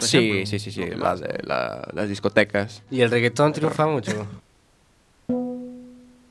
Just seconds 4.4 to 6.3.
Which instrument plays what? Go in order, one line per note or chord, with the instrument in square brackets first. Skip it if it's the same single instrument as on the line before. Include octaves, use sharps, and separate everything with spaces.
[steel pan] B3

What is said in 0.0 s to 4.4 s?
sí, ejemplo. Sí, sí, sí, Lo que la más. de la- las discotecas. Y el reggaetón triunfa mucho.